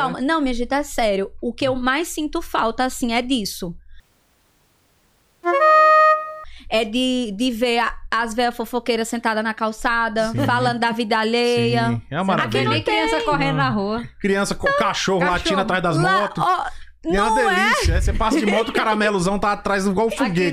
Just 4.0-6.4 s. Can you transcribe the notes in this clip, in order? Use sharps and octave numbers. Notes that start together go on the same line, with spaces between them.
F4
C#5
D#5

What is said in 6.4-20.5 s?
É de, de ver a- as velhas fofoqueiras sentadas na calçada, Sim. falando da vida alheia. Sim, é uma Aqui maravilha. nem criança correndo na rua. Criança com cachorro, cachorro. latindo atrás das Lá, motos. ó, E é uma não é? delícia. Aí Você passa de moto, o caramelozão tá atrás igual foguete.